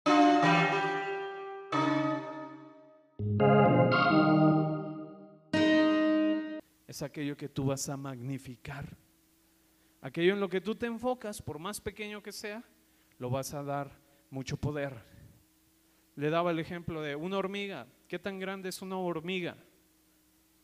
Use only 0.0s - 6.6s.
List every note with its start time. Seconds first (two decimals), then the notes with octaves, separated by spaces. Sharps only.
0.06 D4 F4 F#4
0.42 E3 G3 G4
0.72 G4
1.72 C#3 D#4
3.19 G#2
3.40 C#3 G#3 G#4 C5 D#5 F5
3.66 B2 D3 F3 C5
3.92 F5 C6 C#6 D#6 F6
4.10 D#3 G3 D#4
5.53 G#3 D#4